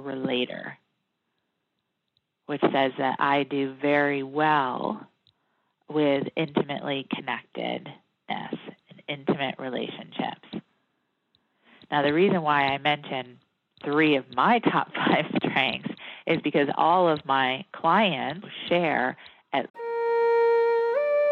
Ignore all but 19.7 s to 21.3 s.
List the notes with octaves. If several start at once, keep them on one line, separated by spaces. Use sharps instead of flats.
A#4
D5